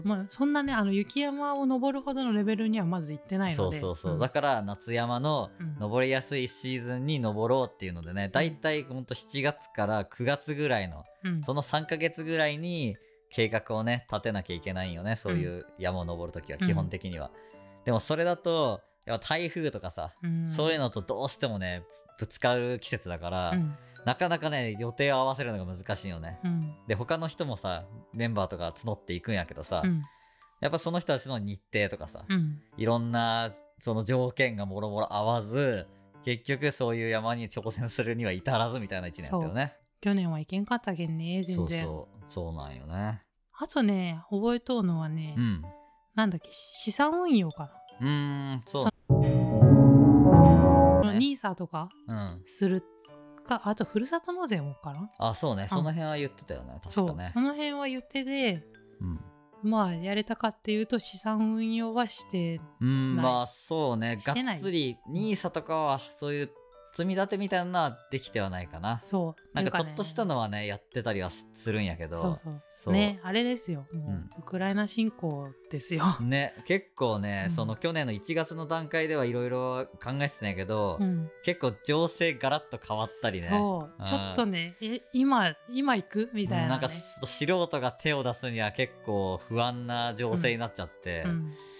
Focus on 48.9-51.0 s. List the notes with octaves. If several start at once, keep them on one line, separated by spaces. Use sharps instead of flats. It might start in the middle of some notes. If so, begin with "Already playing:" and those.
B1 B2
A2
B2
C#2 C#3
C#3
D2 D3
F#3
E2 E3
F#2 F#3